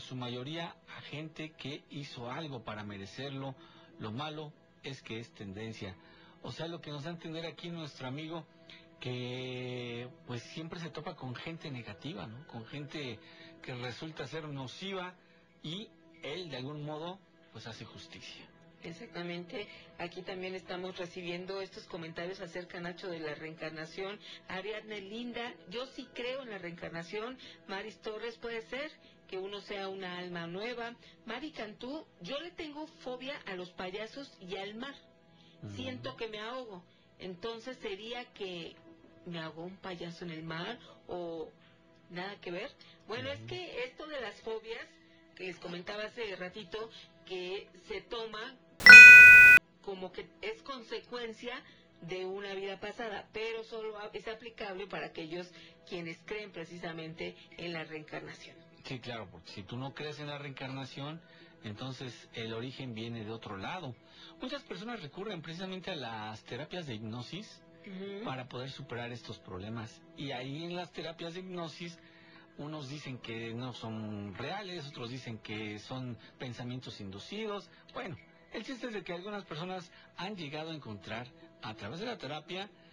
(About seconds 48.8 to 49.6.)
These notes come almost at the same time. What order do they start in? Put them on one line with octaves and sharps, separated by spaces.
B6 F#6 D#7